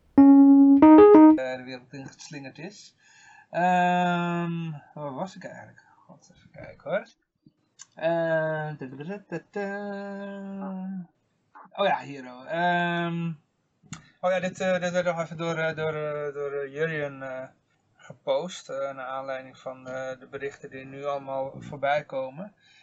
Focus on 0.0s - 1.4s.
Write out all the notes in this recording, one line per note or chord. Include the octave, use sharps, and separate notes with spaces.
C#4
D#4
G#4
D#4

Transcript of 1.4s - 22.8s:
de wereld ingeslingerd is. Um, waar was ik eigenlijk? God, even kijken hoor. Oh ja, hier. Um, oh ja, dit, dit werd nog even door, door, door Jurjen gepost. Uh, naar aanleiding van uh, de berichten die nu allemaal voorbij komen.